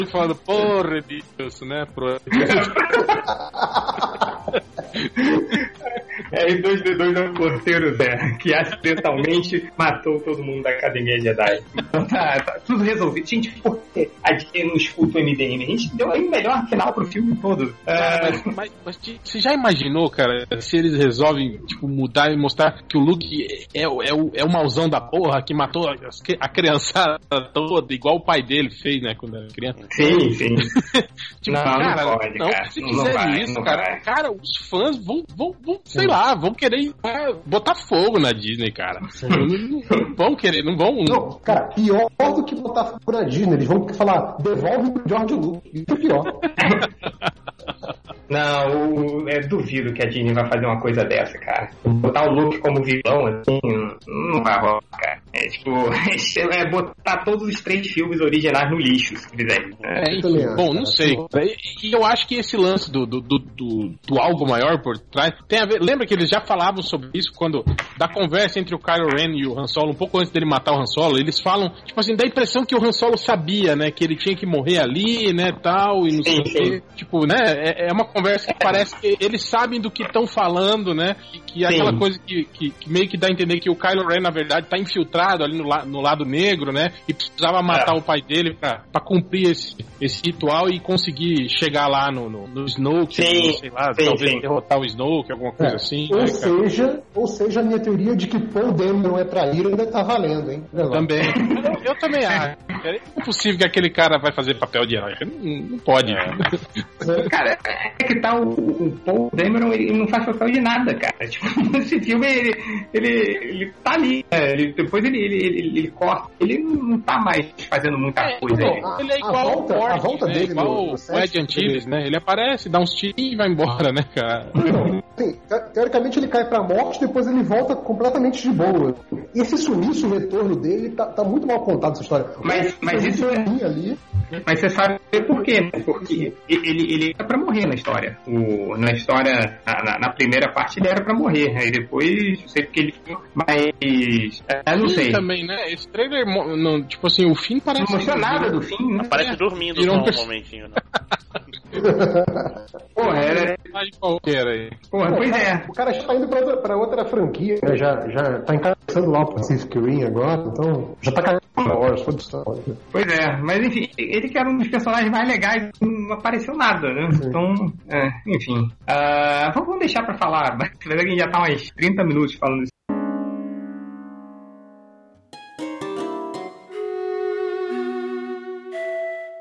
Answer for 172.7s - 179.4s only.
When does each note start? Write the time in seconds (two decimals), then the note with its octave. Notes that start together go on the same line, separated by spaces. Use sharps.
172.89 G#3 B3 C#4 D4
175.33 G#5
175.59 D#4 C5 C#5
175.81 G3 G4 A5
175.96 A#3 D4 E4
176.34 F#3 C6
176.73 F#4 G#4
177.69 B3
178.73 E5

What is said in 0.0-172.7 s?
O Luke falando, porra, Deus, né, pro... R2D2 é um porteiro, Zé, que acidentalmente matou todo mundo da Academia Jedi. Então tá, tá tudo resolvido. Gente, por que a gente não escuta o MDM? A gente deu aí o melhor final pro filme todo. Cara, uh... mas, mas, mas, você já imaginou, cara, se eles resolvem, tipo, mudar e mostrar que o Luke é, é, o, é o mauzão da porra que matou a, a criançada toda, igual o pai dele fez, né, quando era criança? Sim, sim. tipo, não, cara, não, pode, não, cara. se fizer isso, cara, cara, os fãs vão, vão, vão sei lá, vão querer é, botar fogo na Disney, cara. Não, não, vão querer, não vão. Não, cara, pior do que botar fogo na Disney, eles vão falar, devolve o George Lucas. Isso é pior. Não, é, duvido que a Disney vai fazer uma coisa dessa, cara. Botar o Luke como vilão, assim, não vai rolar, cara. É tipo, é botar todos os três filmes originais no lixo, se quiser. É, enfim, bom, não sei. E eu acho que esse lance do, do, do, do, do algo maior por trás tem a ver. Lembra que eles já falavam sobre isso quando, da conversa entre o Kylo Ren e o Han Solo, um pouco antes dele matar o Han Solo, eles falam, tipo assim, dá a impressão que o Han Solo sabia, né, que ele tinha que morrer ali, né, tal, e não sei o quê. Tipo, né, é, é uma conversa que parece que eles sabem do que estão falando, né? E que é aquela coisa que, que, que, meio que dá a entender que o Kylo Ren, na verdade, tá infiltrado ali no, la, no lado negro, né? E precisava matar é. o pai dele pra, pra cumprir esse, esse ritual e conseguir chegar lá no, no, no Snoke, sim, sei lá, sim, talvez sim. derrotar o Snoke, alguma coisa é. assim. Ou, né, seja, ou seja, a minha teoria de que Paul Dameron é traíra ainda tá valendo, hein? Também. eu, eu, também acho. É impossível que aquele cara vai fazer papel de herói. Não, não pode. É. Cara, é que tá o, o Paul Dameron, ele não faz papel de nada, cara. Tipo, esse filme, ele, ele, ele tá ali. Né? Ele, depois ele, ele, ele, ele, corta. Ele não tá mais fazendo muita é, coisa. Bom, ele é igual a volta, Morty, a volta né? dele igual no, o Ed Antilles, né? Ele aparece, dá uns tiros e vai embora, né, cara? Não, sim, teoricamente ele cai pra morte, depois ele volta completamente de boa. E esse sumiço, o retorno dele, tá, tá muito mal contado essa história. Mas, mas isso é... Ali, mas você sabe por quê, né? Porque ele, ele era pra morrer na história. O, na história, na, na primeira parte, ele era pra morrer. Aí depois, sei porque ele ficou. Mas. É, não sei. também, né? Esse trailer, não, tipo assim, o fim parece. Não mostrou nada do fim, né? Parece é. dormindo só um momentinho, né? Porra, era. Qualquer aí. Porra, pois é. O cara já tá indo pra outra, pra outra franquia, né? já, já tá encabeçando lá o Pacific Rim agora, então já tá caindo Wars, Pois é, mas enfim, ele que era um dos personagens mais legais, não apareceu nada, né? Sim. Então, é, enfim. Uh, vamos deixar pra falar, mas a gente já tá uns 30 minutos falando de